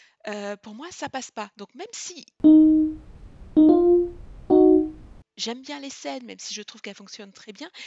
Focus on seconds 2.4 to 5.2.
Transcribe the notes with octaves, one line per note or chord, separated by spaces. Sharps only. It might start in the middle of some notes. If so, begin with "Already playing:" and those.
D#4
D#4
F4
D#4 F#4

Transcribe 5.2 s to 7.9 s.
j'aime bien les scènes, même si je trouve qu'elles fonctionnent très bien,